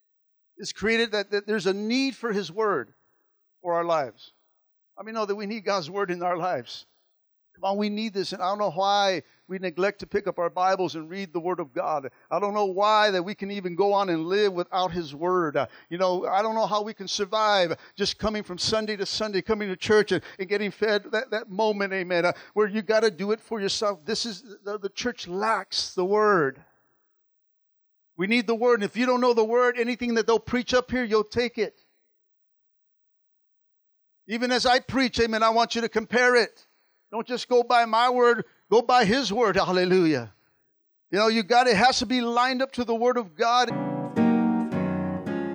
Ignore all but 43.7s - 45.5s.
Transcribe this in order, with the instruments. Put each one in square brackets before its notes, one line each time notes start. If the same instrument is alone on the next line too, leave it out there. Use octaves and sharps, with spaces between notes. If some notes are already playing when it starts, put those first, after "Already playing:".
Already playing: [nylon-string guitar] C#3 E3 G3 B3 D4
F#3 A#3 D#4 G4 A#4
F#2 D#3 F#3 B3
F3 G#3 C#4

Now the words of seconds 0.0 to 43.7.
is created that, that there's a need for his word for our lives. I mean, know that we need God's word in our lives. Come on, we need this, and I don't know why we neglect to pick up our Bibles and read the Word of God. I don't know why that we can even go on and live without His Word. Uh, you know, I don't know how we can survive just coming from Sunday to Sunday, coming to church and, and getting fed that, that moment, amen, uh, where you got to do it for yourself. This is, the, the church lacks the Word. We need the Word. And if you don't know the Word, anything that they'll preach up here, you'll take it. Even as I preach, amen, I want you to compare it. Don't just go by my word, Go by His word. Hallelujah. You know, you got it has to be lined up to the Word of God,